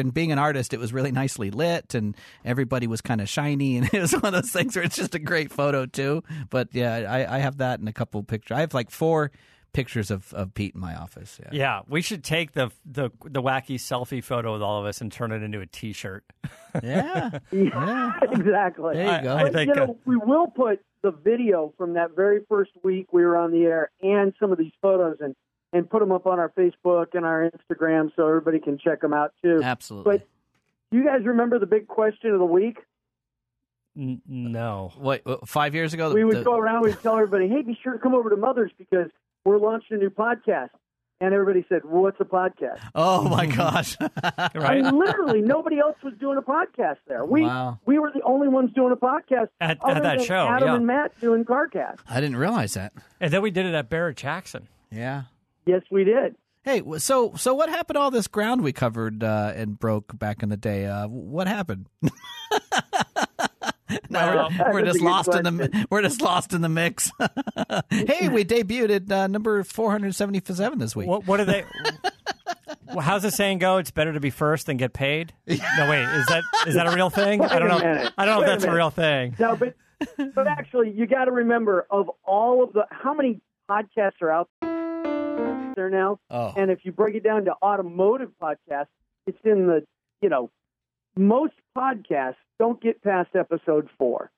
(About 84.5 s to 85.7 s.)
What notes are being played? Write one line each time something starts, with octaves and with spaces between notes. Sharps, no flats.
E4
D4
A#3
C4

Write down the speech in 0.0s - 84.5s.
And being an artist, it was really nicely lit, and everybody was kind of shiny. And it was one of those things where it's just a great photo too. But yeah, I, I have that in a couple pictures. I have like four pictures of, of Pete in my office. Yeah. Yeah, we should take the the the wacky selfie photo with all of us and turn it into a T-shirt. Yeah. Yeah, exactly. There you go. I But, think, you know, uh, we will put the video from that very first week we were on the air and some of these photos and and put them up on our Facebook and our Instagram so everybody can check them out too. Absolutely. But you guys remember the big question of the week? N- no. Wait, uh, five years ago, We would the- go around, we'd tell everybody, "Hey, be sure to come over to Mother's because we're launching a new podcast." And everybody said, well, "What's a podcast?" Oh my gosh! I mean, literally, nobody else was doing a podcast there. We Wow. we were the only ones doing a podcast At- at that than show, Adam yeah. and Matt doing CarCast. I didn't realize that. and then we did it at Barrett Jackson. Yeah. Yes, we did. Hey, so so what happened to all this ground we covered uh, and broke back in the day? Uh, what happened? No, we're, we're just a good lost in the we're just lost in the mix. hey, we debuted at uh, number 477 this week. What, what are they? well, how's the saying go? It's better to be first than get paid. No, wait. Is that is that a real thing? I don't know. minute. I don't know Wait if that's a minute. real thing. No, but but actually, you got to remember of all of the how many podcasts are out